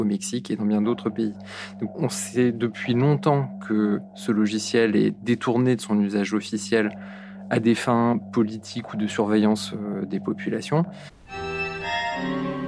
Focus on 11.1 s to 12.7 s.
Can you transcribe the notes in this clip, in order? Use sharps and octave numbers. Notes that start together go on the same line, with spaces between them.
E2 G4 G5 A5 E6
D#5 F5 A5 A#5 G#6 A#6
D3 F#3 C4 C#4 G4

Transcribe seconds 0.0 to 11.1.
Mexique et dans bien d'autres pays. Donc on sait depuis longtemps que ce logiciel est détourné de son usage officiel à des fins politiques ou de surveillance euh, des populations.